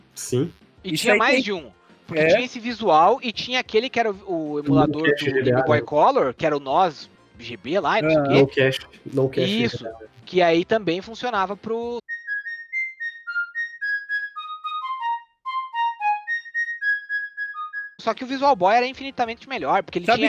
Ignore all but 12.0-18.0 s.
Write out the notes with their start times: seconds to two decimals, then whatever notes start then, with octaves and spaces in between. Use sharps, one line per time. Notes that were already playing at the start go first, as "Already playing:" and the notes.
12.09 A#6
12.27 G#6
12.46 A#6
12.73 C7
13.00 A#6
13.27 F6
13.55 A#6
13.82 G#6
14.09 G#6
14.36 D#6
14.64 D#6
14.82 C6
15.00 A#5
15.46 C6
15.73 A#5
16.00 G#5
16.28 A#6
16.55 A#6
16.82 G#6
17.09 G#6
17.37 G#6
17.54 D#6
17.73 G#6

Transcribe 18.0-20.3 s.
Só que o Visual Boy era infinitamente melhor, porque ele sabe tinha.